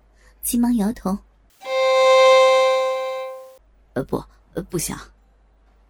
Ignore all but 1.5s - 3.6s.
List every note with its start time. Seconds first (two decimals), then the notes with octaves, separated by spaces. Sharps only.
1.66 C5 G5